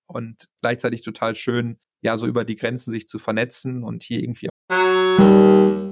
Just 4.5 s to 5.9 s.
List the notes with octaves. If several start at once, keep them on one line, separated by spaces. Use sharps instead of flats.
F#3
D#2 G3